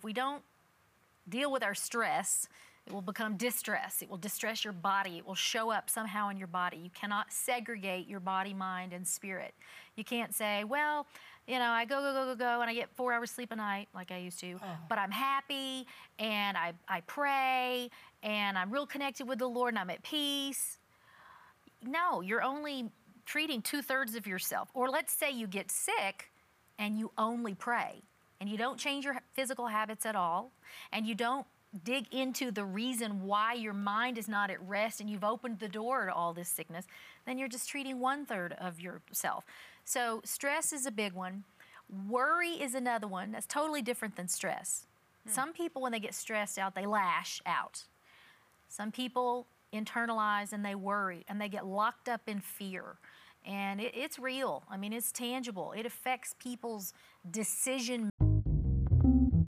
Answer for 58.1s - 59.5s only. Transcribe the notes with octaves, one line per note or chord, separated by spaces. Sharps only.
G#1 G#2
G#1 D2
F1 C2
A#1 F2 B2
C#2 B3 C4
D#1 F#2 E3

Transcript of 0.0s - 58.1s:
we don't deal with our stress, it will become distress. It will distress your body. It will show up somehow in your body. You cannot segregate your body, mind, and spirit. You can't say, well, you know, I go, go, go, go, go, and I get four hours sleep a night like I used to, oh. but I'm happy and I, I pray and I'm real connected with the Lord and I'm at peace. No, you're only treating two thirds of yourself. Or let's say you get sick and you only pray and you don't change your physical habits at all and you don't dig into the reason why your mind is not at rest and you've opened the door to all this sickness, then you're just treating one third of yourself. So, stress is a big one. Worry is another one that's totally different than stress. Hmm. Some people, when they get stressed out, they lash out. Some people internalize and they worry and they get locked up in fear and it, it's real. I mean, it's tangible. It affects people's decision